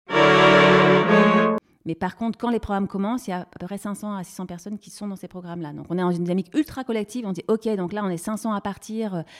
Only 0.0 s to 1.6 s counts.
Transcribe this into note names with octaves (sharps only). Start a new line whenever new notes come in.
D3 F#3 E4 A#4 C#5 D5
F3 G#3 A3 C#5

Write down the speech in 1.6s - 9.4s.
Mais par contre, quand les programmes commencent, il y a à peu près 500 à 600 personnes qui sont dans ces programmes-là. Donc, on est dans une dynamique ultra collective. On dit, OK, donc là, on est 500 à partir.